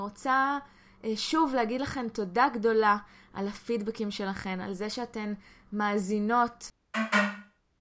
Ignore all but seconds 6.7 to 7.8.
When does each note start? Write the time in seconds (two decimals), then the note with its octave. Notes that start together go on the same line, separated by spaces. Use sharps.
6.94 A3
7.13 G#3